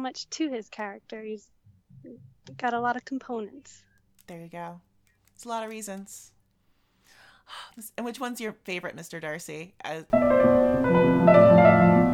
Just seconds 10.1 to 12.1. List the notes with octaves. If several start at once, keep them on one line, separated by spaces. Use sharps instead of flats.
B2 E5
D5
C5
B2 D5
C3
B4
F3
B4
C3
F3
E5
A2 D5
F3
F5
A2 E5
F3
B2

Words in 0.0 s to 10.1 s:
much to his character. He's got a lot of components. There you go. It's a lot of reasons. And which one's your favorite, Mr. Darcy, as